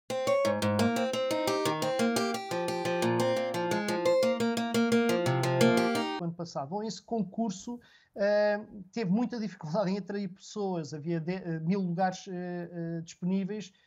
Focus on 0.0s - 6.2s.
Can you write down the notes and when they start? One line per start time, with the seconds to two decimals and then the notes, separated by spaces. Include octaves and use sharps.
0.10 C4
0.27 C#5
0.45 G#2
0.62 G#2
0.79 A#3
0.96 C4
1.13 C4
1.31 D#4
1.47 G4
1.65 D#3
1.82 C4
1.99 A#3
2.16 G4
2.34 G4
2.51 F3
2.68 G4
2.85 F3
3.02 A#2
3.20 C4
3.36 A#2
3.54 F3
3.71 G#3
3.88 F3
4.05 C5
4.23 A#3
4.40 A#3
4.57 A#3
4.74 A#3
4.92 A#3
5.09 F3
5.26 C3
5.43 F3
5.61 A#3
5.77 G4
5.95 D#4